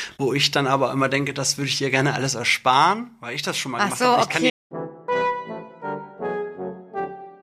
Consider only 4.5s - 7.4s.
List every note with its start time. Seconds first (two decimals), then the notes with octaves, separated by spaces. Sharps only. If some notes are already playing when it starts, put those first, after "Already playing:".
4.71 D2 C3 E3
5.08 E2 C3 E3 G3 B4
5.45 A1 A2 F3 A3
5.82 D2 D3 G3 A#4
6.18 E2 B2 F#3 A3 G#4
6.55 F#2 C#3 F#3 A3
6.93 F2 D3 F#3 A3 G4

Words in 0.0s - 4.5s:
wo ich dann aber immer denke, das würde ich ihr gerne alles ersparen, weil ich das schon mal Ach gemacht so, habe. Ich kann okay.